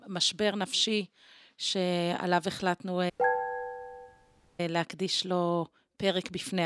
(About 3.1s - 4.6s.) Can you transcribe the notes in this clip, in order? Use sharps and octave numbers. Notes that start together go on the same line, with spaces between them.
B4 G5 A5 G#6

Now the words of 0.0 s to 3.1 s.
משבר נפשי, שעליו החלטנו